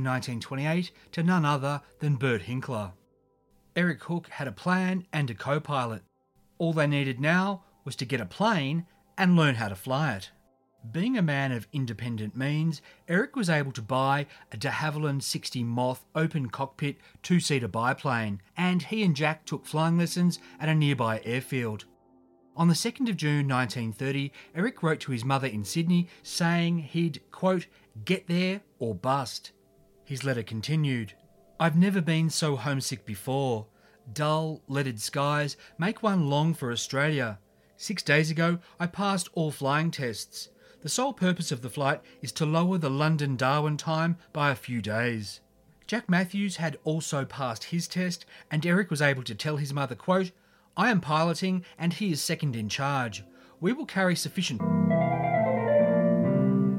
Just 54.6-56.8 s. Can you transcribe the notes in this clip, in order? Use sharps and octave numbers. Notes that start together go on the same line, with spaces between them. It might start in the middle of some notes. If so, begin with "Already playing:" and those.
Already playing: G2 E3 G3 A#3
E2 C3 E3 E5
F5
G5
F5
A#2 A3 E5
C5
A#4
D5
A2 F3 A#3
D2 C3 G3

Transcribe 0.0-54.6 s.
1928 to none other than Bert Hinkler. Eric Hook had a plan and a co pilot. All they needed now was to get a plane and learn how to fly it. Being a man of independent means, Eric was able to buy a de Havilland 60 Moth open cockpit two seater biplane, and he and Jack took flying lessons at a nearby airfield. On the 2nd of June 1930, Eric wrote to his mother in Sydney saying he'd, quote, get there or bust. His letter continued I've never been so homesick before. Dull, leaded skies make one long for Australia. Six days ago, I passed all flying tests. The sole purpose of the flight is to lower the London Darwin time by a few days. Jack Matthews had also passed his test, and Eric was able to tell his mother, quote, I am piloting and he is second in charge. We will carry sufficient